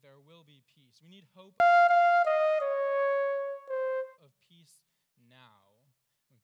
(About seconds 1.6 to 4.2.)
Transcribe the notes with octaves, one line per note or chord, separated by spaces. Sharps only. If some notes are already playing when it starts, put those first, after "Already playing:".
Already playing: F5
F5
D#5
C#5
C5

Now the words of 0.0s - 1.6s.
there will be peace. We need hope